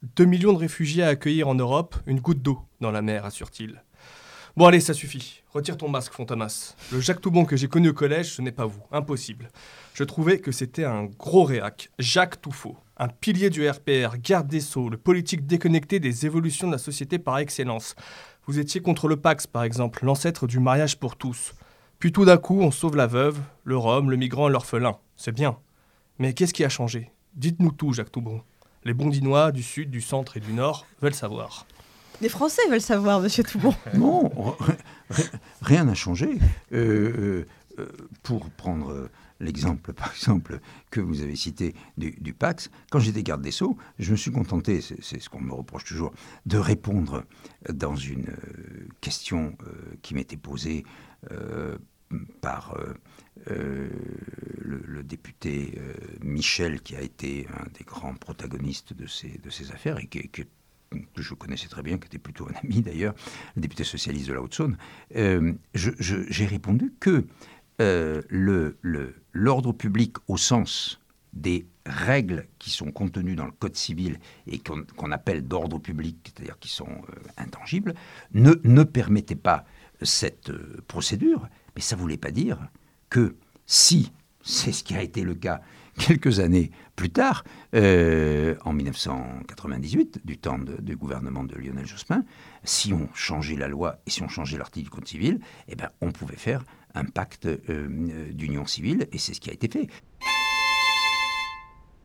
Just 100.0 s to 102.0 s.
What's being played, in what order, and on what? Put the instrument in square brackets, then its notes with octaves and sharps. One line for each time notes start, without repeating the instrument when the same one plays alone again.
[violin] A5 C6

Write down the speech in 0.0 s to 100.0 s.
Deux millions de réfugiés à accueillir en Europe, une goutte d'eau dans la mer, assure-t-il. Bon allez, ça suffit. Retire ton masque, Fontamas. Le Jacques Toubon que j'ai connu au collège, ce n'est pas vous. Impossible. Je trouvais que c'était un gros réac. Jacques Touffaut. Un pilier du RPR, garde des Sceaux, le politique déconnecté des évolutions de la société par excellence. Vous étiez contre le Pax, par exemple, l'ancêtre du mariage pour tous. Puis tout d'un coup, on sauve la veuve, le rhum, le migrant et l'orphelin. C'est bien. Mais qu'est-ce qui a changé? Dites-nous tout, Jacques Toubon. Les Bondinois du sud, du centre et du nord veulent savoir. Les Français veulent savoir, monsieur Toubon. Non, rien n'a changé. Euh, euh, pour prendre l'exemple, par exemple, que vous avez cité du, Pax, quand j'étais garde des Sceaux, je me suis contenté, c'est ce qu'on me reproche toujours, de répondre dans une question qui m'était posée par le, député Michel, qui a été un des grands protagonistes de ces, de ces affaires et qui, qui que je connaissais très bien, qui était plutôt un ami d'ailleurs, le député socialiste de la Haute-Saône, euh, j'ai répondu que euh, l'ordre public au sens des règles qui sont contenues dans le Code civil et qu'on appelle d'ordre public, c'est-à-dire qui sont euh, intangibles, ne, ne permettait pas cette procédure, mais ça ne voulait pas dire que si, c'est ce qui a été le cas quelques années plus tard, euh, en 1998, du temps du gouvernement de Lionel Jospin, si on changeait la loi et si on changeait l'article du Code civil, eh ben, on pouvait faire un pacte euh, d'union civile, et c'est ce qui a été fait.